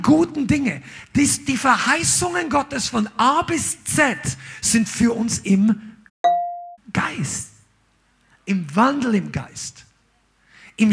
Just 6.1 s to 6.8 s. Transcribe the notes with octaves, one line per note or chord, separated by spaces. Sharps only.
F5